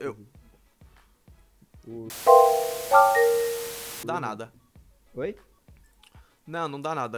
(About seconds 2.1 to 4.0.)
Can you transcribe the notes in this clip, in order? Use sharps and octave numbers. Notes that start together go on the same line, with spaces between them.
A#4 B4 E5 F5 G5 C6
C#5 G5 A5 D6 F6
A#4 A#6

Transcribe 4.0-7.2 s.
Dá nada. Oi? Não, não dá nada.